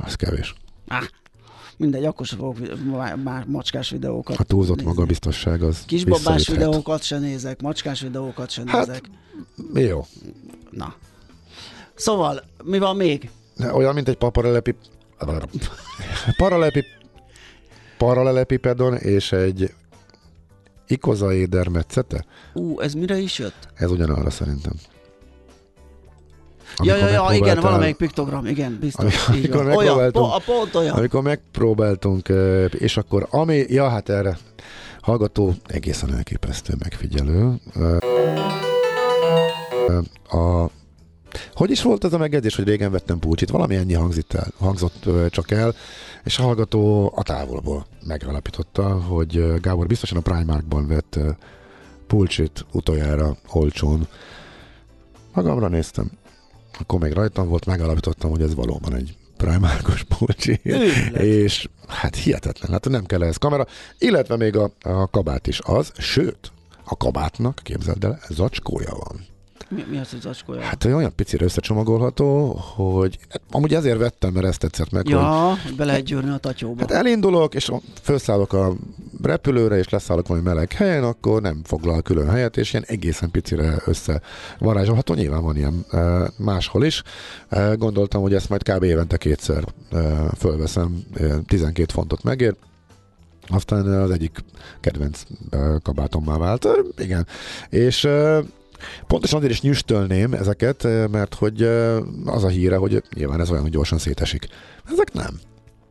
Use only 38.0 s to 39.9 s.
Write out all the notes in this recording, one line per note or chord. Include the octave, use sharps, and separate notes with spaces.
B2
D#2
G3
G4
B4
A4
B3
B4
E3
A#5
G#5
B2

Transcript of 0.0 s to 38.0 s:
Az kevés. Ah, mindegy, akkor sem fogok már macskás videókat A túlzott nézni. magabiztosság az Kisbabás videókat se nézek, macskás videókat se Hát- nézek. Jó. Na. Szóval, mi van még? Olyan, mint egy paralelepi... Paralepi... Paralelepipedon és egy ikozaéder metszete? Ú, ez mire is jött? Ez ugyanarra szerintem. Ja, ja, ja, igen, valamelyik piktogram, igen, biztos. Ami- így amikor van. Olyan, a pont olyan. Amikor megpróbáltunk, és akkor ami, ja hát erre hallgató egészen elképesztő megfigyelő.